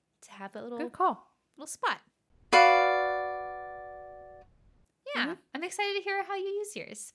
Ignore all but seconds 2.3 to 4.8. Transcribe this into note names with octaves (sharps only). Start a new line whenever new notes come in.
F#4 B4 D5 F5